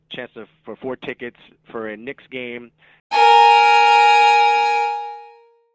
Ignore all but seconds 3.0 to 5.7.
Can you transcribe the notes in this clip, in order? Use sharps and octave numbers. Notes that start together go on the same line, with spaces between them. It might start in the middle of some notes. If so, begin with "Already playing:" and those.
A#4 G#5